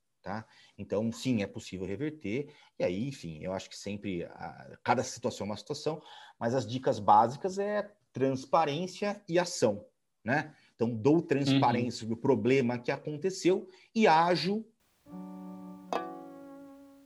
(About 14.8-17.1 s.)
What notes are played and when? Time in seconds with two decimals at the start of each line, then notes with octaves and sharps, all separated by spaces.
15.08 F#3 D4
15.93 E3 C#4 F#4